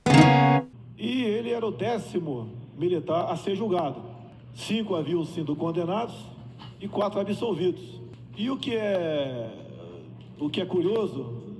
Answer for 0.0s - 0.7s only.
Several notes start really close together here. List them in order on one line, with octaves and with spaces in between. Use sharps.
B3 C#3 A#3 D#4 C#4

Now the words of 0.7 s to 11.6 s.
E ele era o décimo militar a ser julgado. Cinco haviam sido condenados e quatro absolvidos. E o que é, o que é curioso,